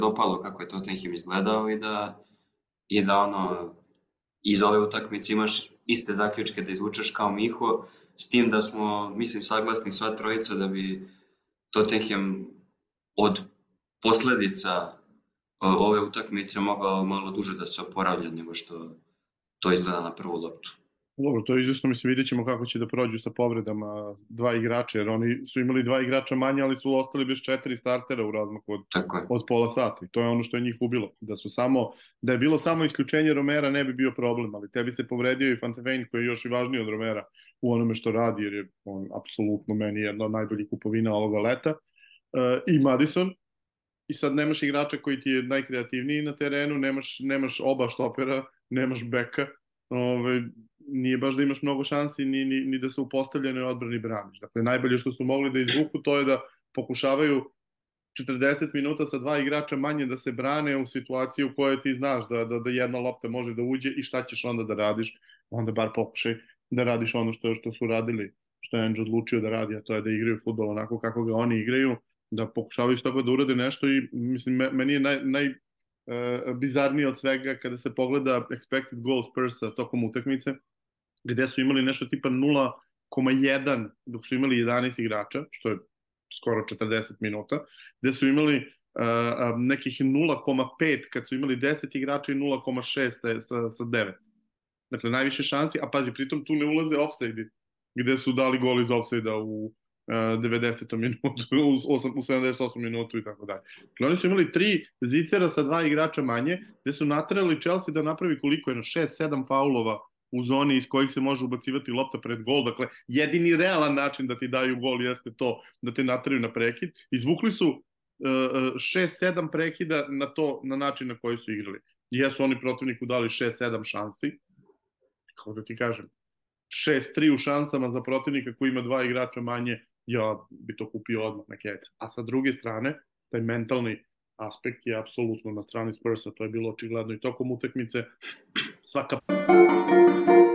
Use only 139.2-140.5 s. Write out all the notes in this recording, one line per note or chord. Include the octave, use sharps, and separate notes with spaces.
D4 D5
F4 A4 F#5
D4 A#5
F4 A#4
D4
F4 A#4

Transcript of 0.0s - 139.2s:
dopalo kako je Tottenham izgledao i da, i da ono, iz ove utakmice imaš iste zaključke da izvučeš kao Miho, s tim da smo, mislim, saglasni sva trojica da bi Tottenham od posledica ove utakmice mogao malo duže da se oporavlja nego što to izgleda na prvu loptu. Dobro, to je izvesno, mislim, vidjet ćemo kako će da prođu sa povredama dva igrača, jer oni su imali dva igrača manje, ali su ostali bez četiri startera u razmaku od, od pola sata. I to je ono što je njih ubilo. Da su samo, da je bilo samo isključenje Romera ne bi bio problem, ali tebi se povredio i Fantefein koji je još i važniji od Romera u onome što radi, jer je on apsolutno meni jedna od najboljih kupovina ovoga leta. E, I Madison, i sad nemaš igrača koji ti je najkreativniji na terenu, nemaš, nemaš oba štopera, nemaš beka, ove, nije baš da imaš mnogo šansi ni, ni, ni da se u postavljenoj odbrani braniš. Dakle, najbolje što su mogli da izvuku to je da pokušavaju 40 minuta sa dva igrača manje da se brane u situaciji u kojoj ti znaš da, da, da jedna lopta može da uđe i šta ćeš onda da radiš, onda bar pokušaj da radiš ono što, što su radili, što je Anđe odlučio da radi, a to je da igraju futbol onako kako ga oni igraju, da pokušavaju s toga da urade nešto i mislim, meni je naj, naj uh, bizarnije od svega kada se pogleda expected goals per tokom utakmice, gde su imali nešto tipa 0,1 dok su imali 11 igrača, što je skoro 40 minuta, gde su imali uh, nekih 0,5 kad su imali 10 igrača i 0,6 sa, sa, sa 9. Dakle, najviše šansi, a pazi, pritom tu ne ulaze offside gde su dali gol iz offside-a u 90. minutu, u, 8, u 78. minutu i tako dalje. Dakle, oni su imali tri zicera sa dva igrača manje, gde su natrali Chelsea da napravi koliko je, 6-7 faulova u zoni iz kojih se može ubacivati lopta pred gol. Dakle, jedini realan način da ti daju gol jeste to da te natraju na prekid. Izvukli su 6-7 uh, prekida na to na način na koji su igrali. Jesu oni protivniku dali 6-7 šansi. Kako da ti kažem, 6-3 u šansama za protivnika koji ima dva igrača manje ja bi to kupio odmah na keca. A sa druge strane, taj mentalni aspekt je apsolutno na strani Spursa, to je bilo očigledno i tokom utakmice. Svaka